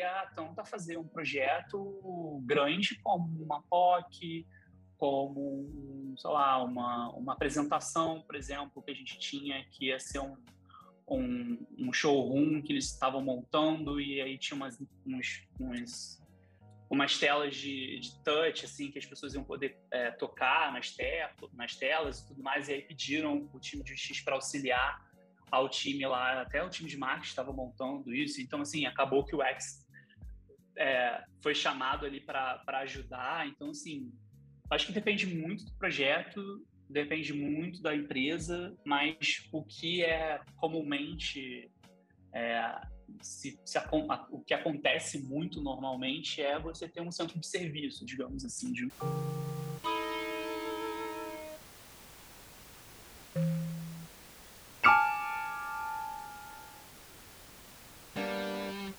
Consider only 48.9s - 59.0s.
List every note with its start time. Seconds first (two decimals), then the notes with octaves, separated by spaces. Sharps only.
49.00 C#3 E3 A#4 G5 D6
49.84 D#4 E4 A4 B5 D#6
53.36 E3
54.84 G#5 A5 D6 F6 C#7 E7
58.16 G3 A#3 B3 D4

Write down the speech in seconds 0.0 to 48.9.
a tanto a fazer um projeto grande como uma POC, como, sei lá, uma, uma apresentação, por exemplo, que a gente tinha que ia ser um, um, um showroom que eles estavam montando e aí tinha umas, uns, uns, umas telas de, de touch, assim, que as pessoas iam poder é, tocar nas, te nas telas e tudo mais, e aí pediram o time de X para auxiliar ao time lá, até o time de marketing estava montando isso, então, assim, acabou que o X é, foi chamado ali para ajudar, então, assim, Acho que depende muito do projeto, depende muito da empresa, mas o que é comumente é, se, se a, o que acontece muito normalmente é você ter um centro de serviço, digamos assim, de um